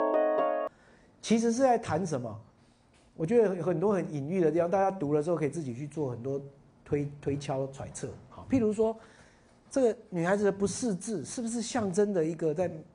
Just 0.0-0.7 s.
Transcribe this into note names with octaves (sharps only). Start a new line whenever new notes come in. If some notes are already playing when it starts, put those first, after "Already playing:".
Already playing: A3 C4 D#4 C#5
D#5 F#5
C#5 F5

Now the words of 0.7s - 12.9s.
其实是在谈什么？我觉得很多很隐喻的地方，大家读了之后可以自己去做很多推推敲揣测。好，譬如说，这个女孩子的不识字，是不是象征的一个在